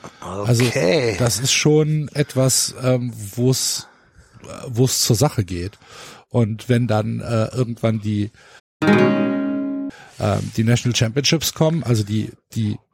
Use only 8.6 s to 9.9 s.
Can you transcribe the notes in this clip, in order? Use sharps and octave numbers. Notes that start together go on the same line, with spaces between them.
D#3
G#3
B2
C#4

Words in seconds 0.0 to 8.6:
Also Okay. das ist schon etwas, ähm, wo es äh, wo es zur Sache geht. Und wenn dann äh, irgendwann die